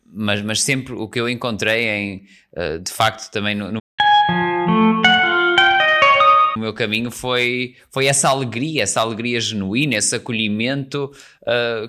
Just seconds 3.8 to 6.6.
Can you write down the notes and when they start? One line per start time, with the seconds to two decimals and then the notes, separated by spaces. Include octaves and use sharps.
4.00 G#5
4.29 F3
4.68 A3
5.04 F#5
5.23 F4
5.58 G5
5.80 D#5
6.02 C#5
6.20 D#6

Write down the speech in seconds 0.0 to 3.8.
mas, mas sempre o que eu encontrei em uh, de facto também no, no,